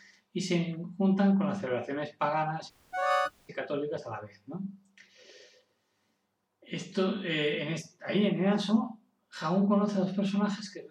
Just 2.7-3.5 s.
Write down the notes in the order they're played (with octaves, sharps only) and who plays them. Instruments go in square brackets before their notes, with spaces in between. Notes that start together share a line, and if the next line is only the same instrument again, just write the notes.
[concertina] F#5
C#5
D5
D#6
F#6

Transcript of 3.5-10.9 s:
y católicas a la vez. ¿no? Esto, eh, ahí en Neaso, Jaún conoce a dos personajes que,